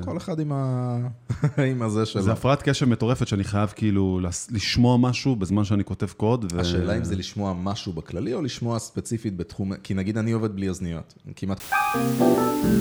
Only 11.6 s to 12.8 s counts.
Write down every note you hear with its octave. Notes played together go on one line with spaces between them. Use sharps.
G5 G#5 D6 D#6
C3 A#3
B2 F3 B3 D4 E4 G4
B2 A4
D4
C2 F2 A2 G3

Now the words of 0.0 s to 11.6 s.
כל אחד עם ה... עם הזה שלו. זה הפרעת קשב מטורפת שאני חייב כאילו לשמוע משהו בזמן שאני כותב קוד. ו- השאלה אם זה לשמוע משהו בכללי, או לשמוע ספציפית בתחום... כי נגיד אני עובד בלי אוזניות. כמעט